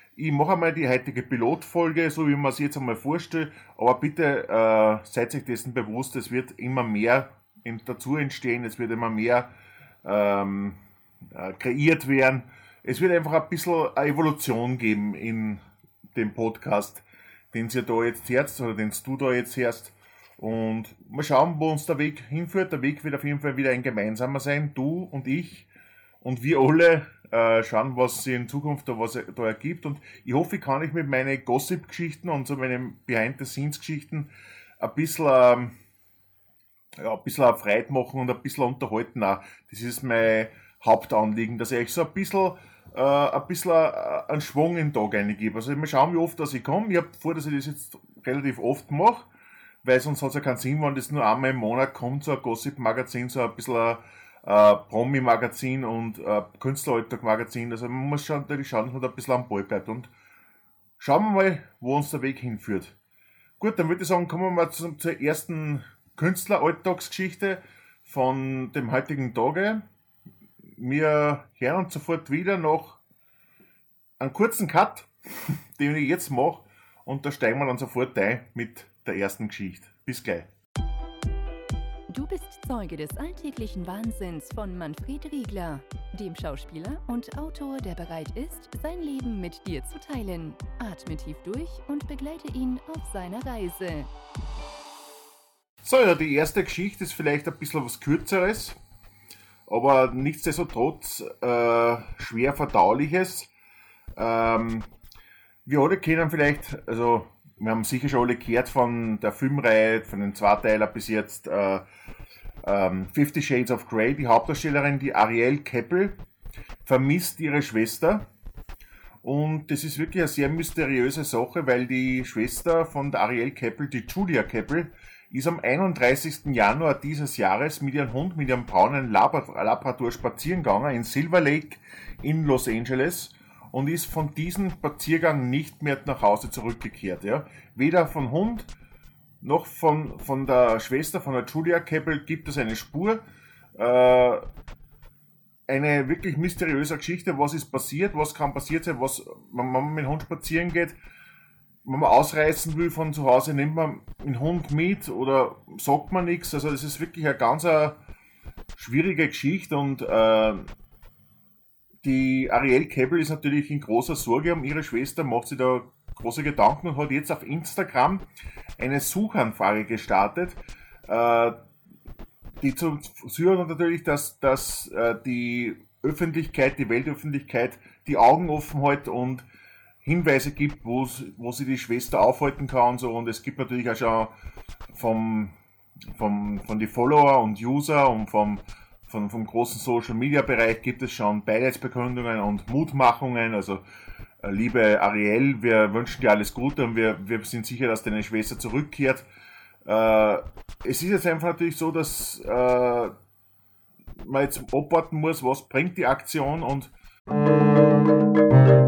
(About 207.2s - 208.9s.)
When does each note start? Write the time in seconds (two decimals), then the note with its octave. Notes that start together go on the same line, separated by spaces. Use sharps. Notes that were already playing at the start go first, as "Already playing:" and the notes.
207.31 D3 G#3
207.46 D#4 A#4 D5
207.60 G#3
207.76 D#4 A#4 D5
207.91 G#3
208.06 D#4 A#4 D5
208.20 G#3
208.35 D#4 A#4 D5
208.51 C3 C4
208.66 G4 A#4 D5